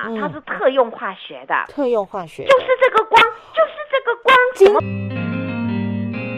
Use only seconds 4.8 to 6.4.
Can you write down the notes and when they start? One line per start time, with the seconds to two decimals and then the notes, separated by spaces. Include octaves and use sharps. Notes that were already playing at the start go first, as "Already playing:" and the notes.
Already playing: G#2 G3 C4
5.10 C4
5.16 G#2 F3 G#3 A#3
5.32 C4
5.48 A#3
5.64 G#2 G3
6.13 A#2 G#3 C4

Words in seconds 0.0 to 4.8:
嗯它是特用化学的，特用化学，就是这个光，就是这个光，什今？